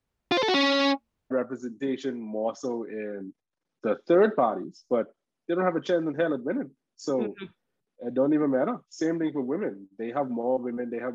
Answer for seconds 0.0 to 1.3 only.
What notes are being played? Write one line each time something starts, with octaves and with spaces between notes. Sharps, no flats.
F4
C5
A4
F#4
C#4